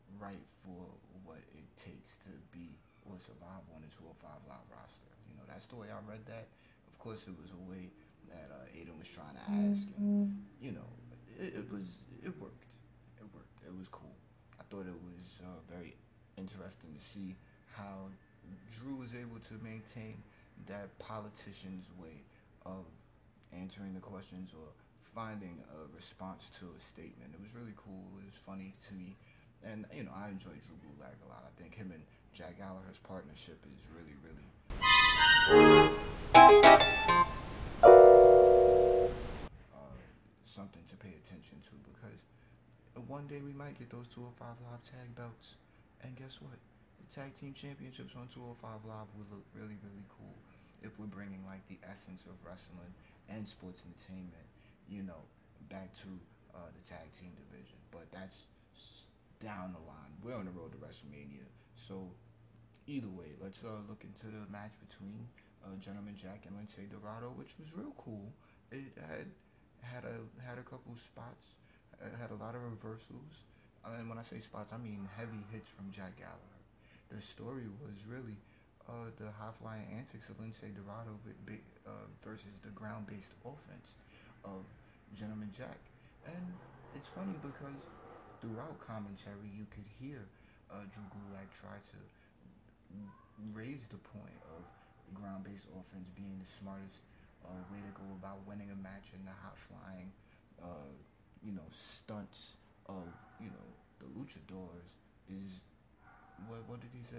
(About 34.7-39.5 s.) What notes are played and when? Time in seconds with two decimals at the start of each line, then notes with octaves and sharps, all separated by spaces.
34.80 B5 C6 D#6 A6
35.15 A#5 F#6 G6
35.46 D#2 G#4
36.35 C4 E4 G#5
36.49 G#4
36.63 C#4 E4 G4 D#5
36.80 A5
37.08 F3
37.83 F#4 A#4 B4 D5 E5 F5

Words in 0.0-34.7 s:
right for what it takes to be or survive on the 205 live roster. You know, that's the way I read that. Of course, it was a way that uh, Aiden was trying to ask, and you know, it, it was it worked. It worked. It was cool. I thought it was uh, very interesting to see how Drew was able to maintain that politician's way of answering the questions or finding a response to a statement. It was really cool. It was funny to me. And, you know, I enjoy Drew Gulak a lot. I think him and Jack Gallagher's partnership is really, really